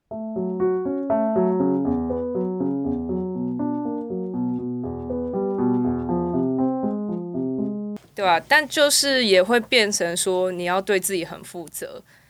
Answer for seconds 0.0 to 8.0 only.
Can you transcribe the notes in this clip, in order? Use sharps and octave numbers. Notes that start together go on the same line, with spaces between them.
A3
F#3
F#4
C#4
A3
F#3
C#3
E2
B3
F#3
C#3
E2
F#3
B2
D4
A#3
F#3
B2
B2
E2
B3
G3
B2
E2
F3
C3
C4
G#3
F3
C3
G#3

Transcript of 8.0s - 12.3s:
对吧、但就是也会变成说你要对自己很负责，